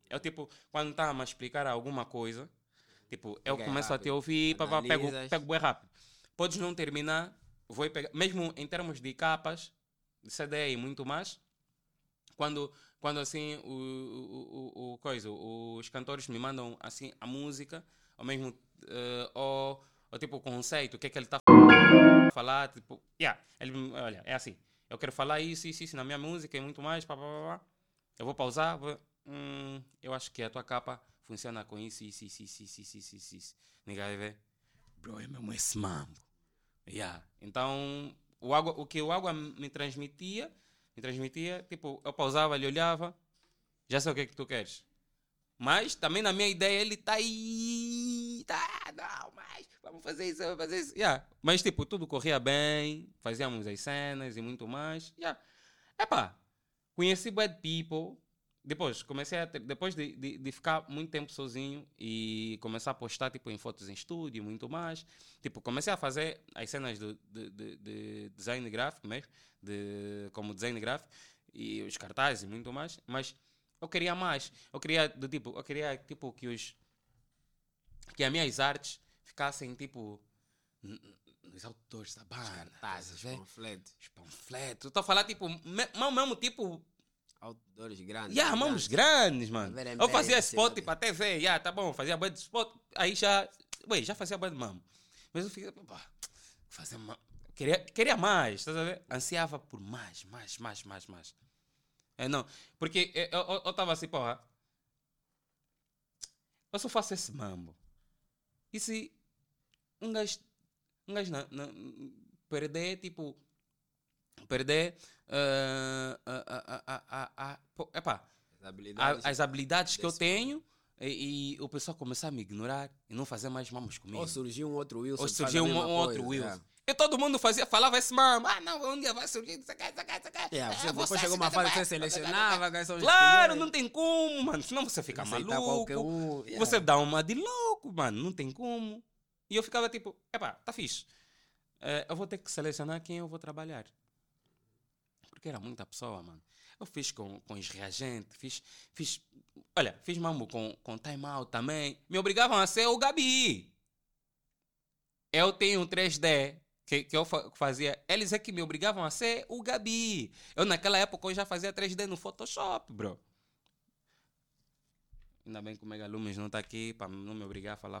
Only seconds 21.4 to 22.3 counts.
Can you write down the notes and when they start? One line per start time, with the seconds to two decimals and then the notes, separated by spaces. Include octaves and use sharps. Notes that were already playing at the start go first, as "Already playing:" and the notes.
21.47 A2 D#3 F#3 B3 B4 C6
21.69 F6 G#6 C#7 D7 F7
21.90 E3 C4 D#4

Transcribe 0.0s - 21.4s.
Eu, tipo, quando estava a explicar alguma coisa, tipo, eu começo a te rápido. ouvir, pá, pá, pego, pego bem rápido. Podes não terminar, vou pegar, mesmo em termos de capas, de CD e muito mais, quando, quando assim o, o, o, o coisa, os cantores me mandam assim a música, ou mesmo eh, ou, ou tipo o conceito, o que é que ele está a